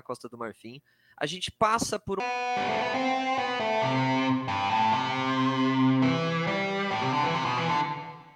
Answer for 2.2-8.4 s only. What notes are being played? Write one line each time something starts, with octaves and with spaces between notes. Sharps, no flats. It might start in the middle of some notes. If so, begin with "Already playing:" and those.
Already playing: B3
G3
A3
B3
C4
B3
A3
C3
G2
A2
C3
E3
G3
A2
C3
D3
E3
C3
B2
E3
D3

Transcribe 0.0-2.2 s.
Costa do Marfim. A gente passa por